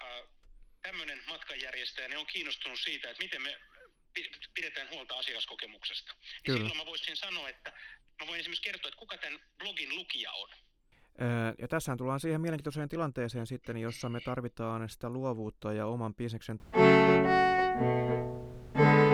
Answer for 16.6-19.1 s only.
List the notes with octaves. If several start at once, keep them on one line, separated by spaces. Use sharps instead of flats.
C#3 F#3 A3 A4
F#4
B2 A3
D3 G#3 B3 A4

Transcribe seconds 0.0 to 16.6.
tämmöinen matkanjärjestäjä ne on kiinnostunut siitä, että miten me pidetään huolta asiakaskokemuksesta. Niin silloin mä voisin sanoa, että mä voin esimerkiksi kertoa, että kuka tämän blogin lukija on. Ja tässä tullaan siihen mielenkiintoiseen tilanteeseen sitten, jossa me tarvitaan sitä luovuutta ja oman bisneksen